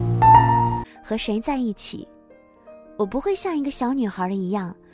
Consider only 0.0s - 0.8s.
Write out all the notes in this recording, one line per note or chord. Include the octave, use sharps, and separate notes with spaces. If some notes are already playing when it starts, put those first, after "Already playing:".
Already playing: A#1
A5
A#5